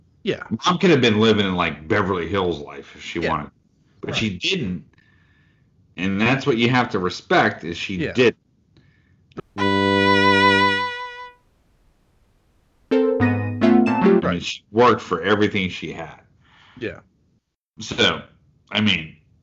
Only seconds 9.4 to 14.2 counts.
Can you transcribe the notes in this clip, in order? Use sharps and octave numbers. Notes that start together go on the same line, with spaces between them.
G2 B4
C4 A4 A#4 C5
G#2 B3 A#6 D#7
A3 B3 C#4 F4 E5 F#5
A#2 C4 A5 E7
F#3 G3 A3 F4 G4